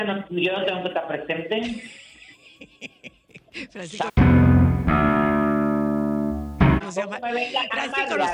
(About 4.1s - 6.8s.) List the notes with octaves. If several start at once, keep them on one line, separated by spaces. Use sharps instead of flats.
C2 F2 F#3 B3
D2
C#2 C3 D#3 F#3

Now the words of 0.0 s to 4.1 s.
no, yo no tengo que estar presente. Francisco,